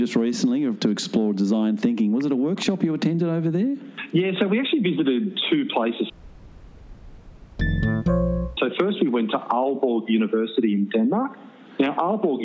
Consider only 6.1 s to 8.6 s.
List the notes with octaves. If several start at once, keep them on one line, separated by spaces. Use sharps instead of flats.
F1 D#3 A6
A2
B1 F3 C5 C#5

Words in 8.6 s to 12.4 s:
So first we went to Aalborg University in Denmark. Now, Aalborg